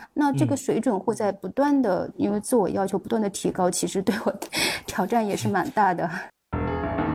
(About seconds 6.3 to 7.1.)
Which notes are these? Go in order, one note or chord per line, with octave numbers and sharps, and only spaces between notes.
E1
G#4
A1
D#2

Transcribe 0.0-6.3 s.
那这个水准会在不断的，因为自我要求不断的提高，其实对我挑战也是蛮大的。